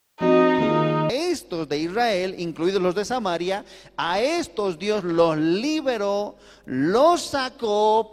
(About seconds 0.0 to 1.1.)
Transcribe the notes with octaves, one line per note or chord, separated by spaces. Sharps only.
F3 C4 D#4 F#4
D#3 A#3 D#4 F4 G#4